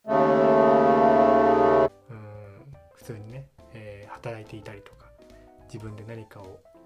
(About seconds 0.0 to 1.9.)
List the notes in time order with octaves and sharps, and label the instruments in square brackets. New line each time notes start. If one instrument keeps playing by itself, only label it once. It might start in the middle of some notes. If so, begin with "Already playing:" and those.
[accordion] D#2 C#3 A3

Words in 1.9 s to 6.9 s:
うん普通にね、えー、働いていたりとか自分で何かを